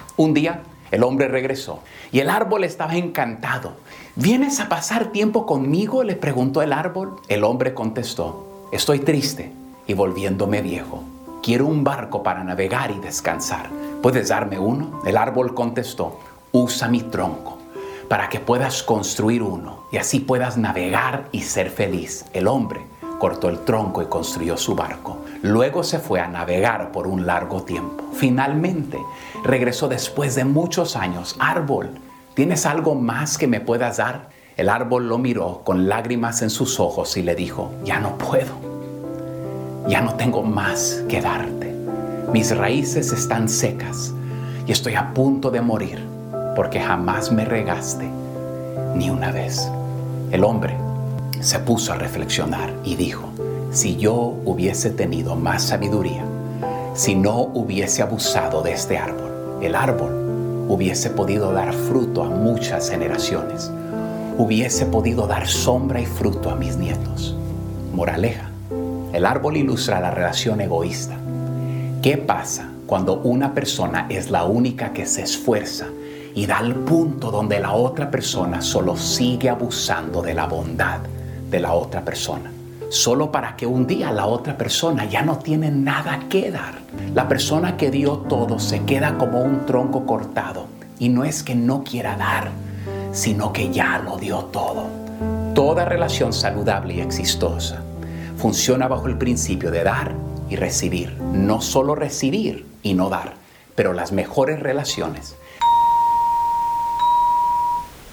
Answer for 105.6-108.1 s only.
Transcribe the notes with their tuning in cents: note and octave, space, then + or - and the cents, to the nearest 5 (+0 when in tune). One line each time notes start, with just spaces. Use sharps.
A#5 +15
A#5 +45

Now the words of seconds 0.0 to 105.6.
Un día el hombre regresó y el árbol estaba encantado. ¿Vienes a pasar tiempo conmigo? le preguntó el árbol. El hombre contestó, estoy triste y volviéndome viejo. Quiero un barco para navegar y descansar. ¿Puedes darme uno? El árbol contestó, usa mi tronco para que puedas construir uno y así puedas navegar y ser feliz. El hombre cortó el tronco y construyó su barco. Luego se fue a navegar por un largo tiempo. Finalmente regresó después de muchos años. Árbol, ¿tienes algo más que me puedas dar? El árbol lo miró con lágrimas en sus ojos y le dijo, ya no puedo. Ya no tengo más que darte. Mis raíces están secas y estoy a punto de morir porque jamás me regaste ni una vez. El hombre se puso a reflexionar y dijo, si yo hubiese tenido más sabiduría, si no hubiese abusado de este árbol, el árbol hubiese podido dar fruto a muchas generaciones, hubiese podido dar sombra y fruto a mis nietos. Moraleja, el árbol ilustra la relación egoísta. ¿Qué pasa cuando una persona es la única que se esfuerza y da al punto donde la otra persona solo sigue abusando de la bondad de la otra persona? Solo para que un día la otra persona ya no tiene nada que dar. La persona que dio todo se queda como un tronco cortado y no es que no quiera dar, sino que ya lo dio todo. Toda relación saludable y exitosa funciona bajo el principio de dar y recibir. No solo recibir y no dar, pero las mejores relaciones